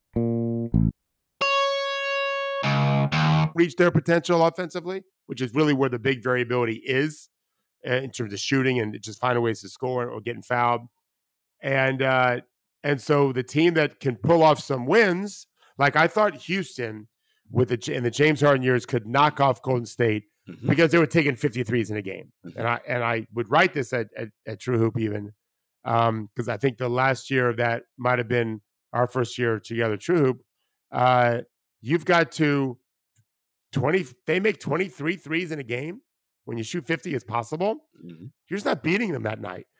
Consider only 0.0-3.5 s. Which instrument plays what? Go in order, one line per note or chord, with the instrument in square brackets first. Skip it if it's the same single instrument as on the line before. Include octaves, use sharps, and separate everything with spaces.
[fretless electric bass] A#2
A1
[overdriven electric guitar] C#5
C#2
D#2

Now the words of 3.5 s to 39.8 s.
reach their potential offensively, which is really where the big variability is. Uh, in terms of shooting and just finding ways to score or getting fouled. And uh, and so the team that can pull off some wins, like I thought Houston with the in the James Harden years could knock off Golden State mm-hmm. because they were taking 53s in a game. Mm-hmm. And I and I would write this at at, at True Hoop even because um, I think the last year of that might have been our first year together, True Hoop. Uh, you've got to 20 they make 23 threes in a game when you shoot 50 is possible. Mm-hmm. You're just not beating them that night.